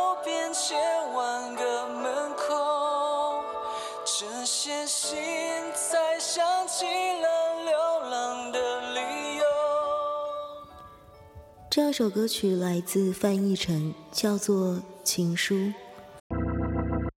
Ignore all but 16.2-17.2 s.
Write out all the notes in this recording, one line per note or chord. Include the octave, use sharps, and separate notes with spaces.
D2 G#2 E3 A#3 C4 E4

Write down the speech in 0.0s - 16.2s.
遍千万个门口，这些心才想起了流浪的理由。这首歌曲来自范逸臣，叫做《情书》。